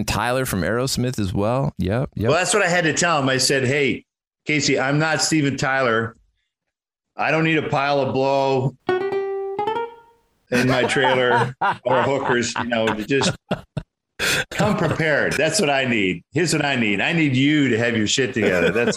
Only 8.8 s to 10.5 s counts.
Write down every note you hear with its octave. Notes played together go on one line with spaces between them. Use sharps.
F#4
G4
G4
G#4
A4
A#4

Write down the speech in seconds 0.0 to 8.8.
Tyler from Aerosmith as well. Yep, yep. Well, that's what I had to tell him. I said, "Hey, Casey, I'm not Steven Tyler. I don't need a pile of blow